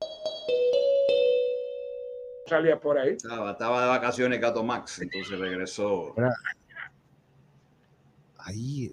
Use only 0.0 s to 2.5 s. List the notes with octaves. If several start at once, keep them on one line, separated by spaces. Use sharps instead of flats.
D#5
D#5
B4
C#5
B4